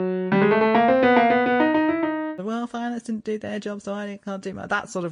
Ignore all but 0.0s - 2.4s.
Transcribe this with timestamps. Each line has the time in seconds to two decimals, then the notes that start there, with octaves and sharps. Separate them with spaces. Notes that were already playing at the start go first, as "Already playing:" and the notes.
Already playing: F#3
0.32 G3
0.41 G#3
0.51 A3
0.61 A3
0.75 A#3
0.88 C4
1.03 B3
1.16 A#3
1.30 B3
1.46 B3
1.60 D#4
1.74 D#4
1.89 E4
2.03 D#4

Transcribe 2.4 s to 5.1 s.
of, well, finance didn't do their job, so I can't do my, that sort of